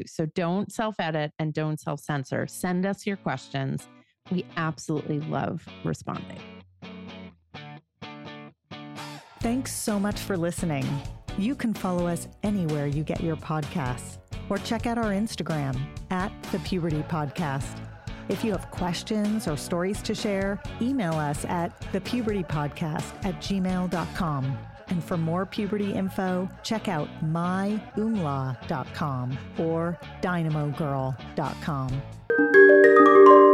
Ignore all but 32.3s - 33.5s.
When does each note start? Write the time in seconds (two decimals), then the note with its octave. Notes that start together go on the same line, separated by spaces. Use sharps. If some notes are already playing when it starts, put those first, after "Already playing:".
Already playing: A#4 G6
32.38 D4
32.54 G4 G#6
32.69 D5
32.84 A#4 A#6
32.96 D4 D#6
33.06 D6
33.15 G4
33.26 D5 C6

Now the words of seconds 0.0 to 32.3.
So don't self edit and don't self censor. Send us your questions. We absolutely love responding. Thanks so much for listening. You can follow us anywhere you get your podcasts or check out our Instagram at the Puberty Podcast. If you have questions or stories to share, email us at thepubertypodcast at gmail.com. And for more puberty info, check out myoomla.com or dynamogirl.com.